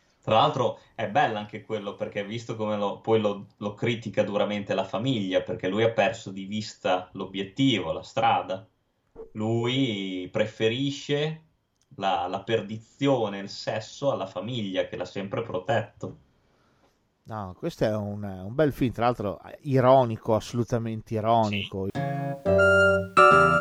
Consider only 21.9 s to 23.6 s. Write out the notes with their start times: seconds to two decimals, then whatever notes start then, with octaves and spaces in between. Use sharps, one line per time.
21.95 C#3 E3 C#4
22.46 F#2 G3 E5
22.58 F6
23.17 F#4 G#4 D5 D6 E6 F6
23.31 E2 C#3 E3 G3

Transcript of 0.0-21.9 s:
Tra l'altro è bello anche quello perché visto come lo, poi lo, lo, critica duramente la famiglia, perché lui ha perso di vista l'obiettivo, la strada. Lui preferisce la, la perdizione, il sesso alla famiglia che l'ha sempre protetto. No, questo è un, un, bel film, tra l'altro ironico, assolutamente ironico, sì.